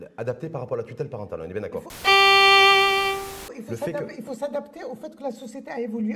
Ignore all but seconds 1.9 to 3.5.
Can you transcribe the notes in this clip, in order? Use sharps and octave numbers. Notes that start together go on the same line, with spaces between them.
G4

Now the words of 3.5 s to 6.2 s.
Il faut, s'adapter au fait que la société a évolué.